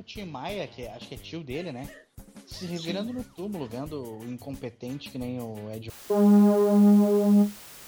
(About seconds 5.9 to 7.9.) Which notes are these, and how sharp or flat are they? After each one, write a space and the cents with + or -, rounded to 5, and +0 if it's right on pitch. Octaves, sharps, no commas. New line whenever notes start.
G#3 -20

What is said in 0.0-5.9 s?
Tim Maia, que é- acho que é tio dele, né? se revirando no túmulo, vendo o incompetente que nem o Ed